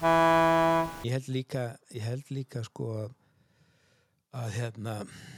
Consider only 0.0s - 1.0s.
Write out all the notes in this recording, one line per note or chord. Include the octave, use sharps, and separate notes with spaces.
E3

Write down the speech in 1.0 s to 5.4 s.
ég held líka ég held líka sko að hérna